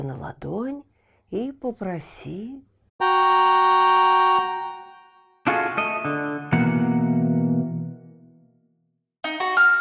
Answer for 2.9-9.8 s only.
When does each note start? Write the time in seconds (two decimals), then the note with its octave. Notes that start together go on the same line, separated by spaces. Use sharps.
3.01 F#4 G5 A#5
5.47 D4 F4 F#4 G#4 A4 D#5
5.77 A3 D#5
6.05 D3
6.52 B2 E3 A#3 F#5
9.24 D#4
9.40 F#4
9.57 F6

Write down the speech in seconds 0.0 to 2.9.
на ладонь и попроси,